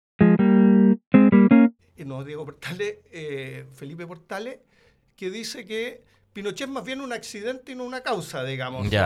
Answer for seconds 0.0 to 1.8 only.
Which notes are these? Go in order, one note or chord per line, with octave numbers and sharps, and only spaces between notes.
F3 G#3
G3 A#3
G#3 C4
G3 A#3
A#3 C#4